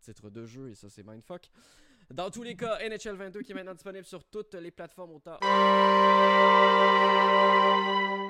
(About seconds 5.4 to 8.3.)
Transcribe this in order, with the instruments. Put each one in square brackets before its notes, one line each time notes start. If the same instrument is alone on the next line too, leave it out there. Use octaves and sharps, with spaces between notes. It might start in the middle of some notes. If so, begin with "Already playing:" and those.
[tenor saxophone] G3 [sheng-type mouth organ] A#4 C5 D5 [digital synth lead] B5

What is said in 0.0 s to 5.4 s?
titre de jeu, et ça, c'est mindfuck. Dans tous les cas, NHL 22 qui est maintenant disponible sur toutes les plateformes, autant